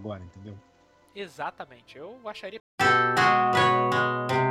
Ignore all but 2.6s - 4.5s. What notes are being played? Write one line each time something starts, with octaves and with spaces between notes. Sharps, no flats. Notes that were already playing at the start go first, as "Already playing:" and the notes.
B2 G4 A4
G#3 F#4 G#4
B2 B4 C#5
G#3
C3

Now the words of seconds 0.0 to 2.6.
agora, entendeu? Exatamente, eu acharia